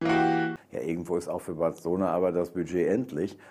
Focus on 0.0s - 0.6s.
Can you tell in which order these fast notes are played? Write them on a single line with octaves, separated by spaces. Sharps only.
E3 A#3 F#4 G4